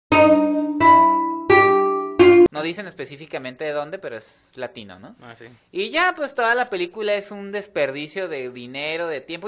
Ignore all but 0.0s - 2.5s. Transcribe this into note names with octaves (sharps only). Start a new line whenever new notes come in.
D#4
E4
G4
F4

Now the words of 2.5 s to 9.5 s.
No dicen específicamente de dónde, pero es latino, ¿no? Ah, sí. Y ya, pues toda la película es un desperdicio de dinero, de tiempo.